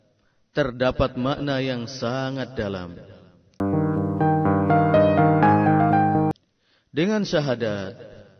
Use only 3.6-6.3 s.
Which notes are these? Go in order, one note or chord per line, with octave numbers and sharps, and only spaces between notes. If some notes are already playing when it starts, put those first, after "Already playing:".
Already playing: G2
D#3
G2
D#3 G5
G2
D#3 F5
G2 D#5
D#3 F5
G#2 G#5
D#3 G5
F5
G#2 G5
D#3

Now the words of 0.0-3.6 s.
terdapat makna yang sangat dalam.